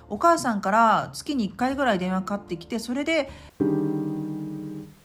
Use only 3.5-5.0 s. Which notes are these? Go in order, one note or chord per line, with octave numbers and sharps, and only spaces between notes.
D3 D#3 G3 C#4 G4 G#4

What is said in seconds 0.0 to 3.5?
お母さんから月に1回ぐらい電話かかってきてそれで